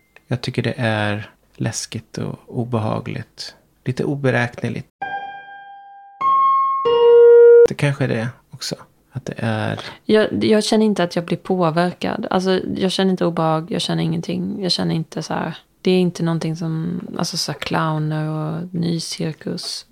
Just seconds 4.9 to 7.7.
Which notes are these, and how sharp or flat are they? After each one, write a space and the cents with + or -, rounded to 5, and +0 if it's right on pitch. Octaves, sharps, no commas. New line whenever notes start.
G5 +30
C#6 -40
A#4 +25